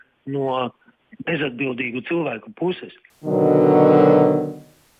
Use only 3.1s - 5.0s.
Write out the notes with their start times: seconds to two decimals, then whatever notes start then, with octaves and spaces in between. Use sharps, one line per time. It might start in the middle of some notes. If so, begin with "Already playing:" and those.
3.25 B2 D3 D#3 F#3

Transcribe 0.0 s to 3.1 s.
no bezatbildīgu cilvēku puses.